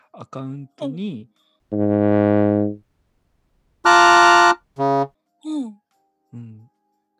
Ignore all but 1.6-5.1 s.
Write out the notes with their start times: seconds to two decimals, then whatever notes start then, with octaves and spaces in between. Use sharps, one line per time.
1.73 G#2
3.85 F4 A5 A#5 D6 F6 F#6
4.78 C#3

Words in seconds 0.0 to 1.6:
アカウントに、